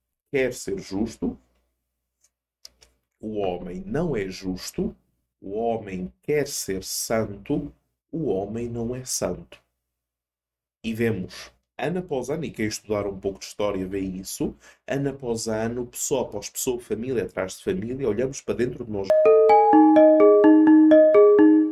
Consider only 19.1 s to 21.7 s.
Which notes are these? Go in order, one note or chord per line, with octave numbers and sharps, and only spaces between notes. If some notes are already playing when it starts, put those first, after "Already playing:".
Already playing: D#5
A4
G#5
D#4
D#5
G#4
D#4
D#4
D#5
G#4
D#4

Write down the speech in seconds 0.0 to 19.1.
quer ser justo, o homem não é justo, o homem quer ser santo, o homem não é santo. E vemos, ano após ano, e quem estudar um pouco de história vê isso, ano após ano, pessoa após pessoa, família atrás de família, olhamos para dentro de nós